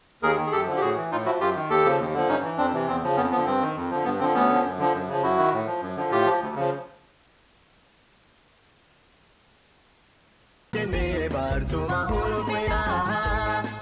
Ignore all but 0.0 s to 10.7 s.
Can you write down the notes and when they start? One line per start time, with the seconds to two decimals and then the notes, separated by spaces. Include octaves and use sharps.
0.22 D#2 G#4 A#4
0.37 D#3
0.47 G#4
0.52 F#2 G4 A4
0.66 D3 F3
0.77 G4
0.81 A2 F#4 G#4
0.96 E3
1.12 A2 D#4 F4
1.25 F3 E4 F#4
1.40 F#2 F4 G4
1.55 D#3
1.69 D#2 G4 A4
1.85 C#3 F3
2.00 D#2
2.14 D3 F3
2.29 G2 C#4 D#4
2.43 E3
2.58 F2 C4 D4
2.73 C3 E3
2.87 E2 C4
3.03 C#3 F3
3.16 F2 B3 C#4
3.31 F3 B3
3.37 D3
3.46 G2 C4
3.61 D#3
3.76 F2
3.90 D3 F3
4.05 G2 B3
4.20 D3 F3 C4
4.34 D2 B3 C#4
4.49 D3
4.54 F3
4.64 F#2
4.78 D3 F3
4.94 F#2
5.08 C#3 F3
5.22 F#2 E4 F#4
5.38 D#3
5.53 A2
5.66 F3
5.81 F#2
5.96 D3 F3
6.11 A2 F4 G4
6.25 F3
6.41 D2
6.56 C#3 F3